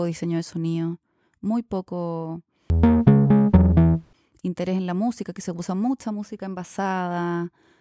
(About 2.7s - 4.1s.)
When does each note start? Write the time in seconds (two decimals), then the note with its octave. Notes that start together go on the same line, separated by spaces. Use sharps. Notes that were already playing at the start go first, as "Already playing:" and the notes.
Already playing: E2
2.83 A#3
3.07 C#3 G#3
3.30 G#3
3.54 E2 F#3
3.77 E3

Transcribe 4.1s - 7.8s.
interés en la música, que se usa mucha música envasada.